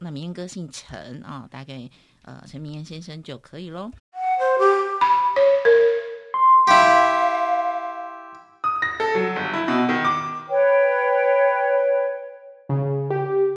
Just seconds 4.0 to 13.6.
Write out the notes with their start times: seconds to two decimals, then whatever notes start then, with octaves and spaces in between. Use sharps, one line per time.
4.14 F#5
4.39 C5
4.59 G4
5.01 B5
5.36 C#5
5.65 A#4
6.34 C6
6.67 E4 G4 F5
8.64 D#6
8.82 A#6
9.00 A4
9.15 F#3
9.36 G1
9.53 E4
9.68 B2
9.89 D#3
10.05 D6
10.49 B4 C#5 G5
12.69 C#3
13.10 G4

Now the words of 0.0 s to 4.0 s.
那明燕哥姓陈啊，打给呃陈明燕先生就可以喽。